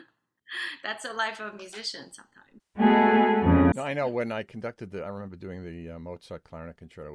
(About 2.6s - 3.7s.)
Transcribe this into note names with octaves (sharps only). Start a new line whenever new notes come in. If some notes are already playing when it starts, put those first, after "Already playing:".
G#3 A3 B3 F#4 G#4 A4
F2 C#3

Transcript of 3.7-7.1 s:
No, I know when I conducted the I remember doing the uh, Mozart clarinet concerto